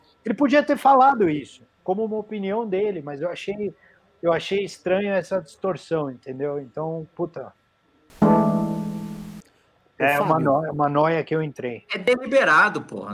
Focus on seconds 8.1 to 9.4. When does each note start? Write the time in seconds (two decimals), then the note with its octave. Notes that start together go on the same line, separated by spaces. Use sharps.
8.22 E3 G#3 A3 D4